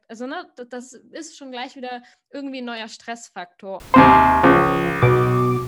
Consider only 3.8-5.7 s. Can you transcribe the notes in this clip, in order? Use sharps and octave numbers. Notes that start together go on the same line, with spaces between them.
D#2 C3 C5
C#2 F3
B1 B2 D6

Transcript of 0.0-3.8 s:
also ne, das ist schon gleich wieder irgendwie ein neuer Stressfaktor.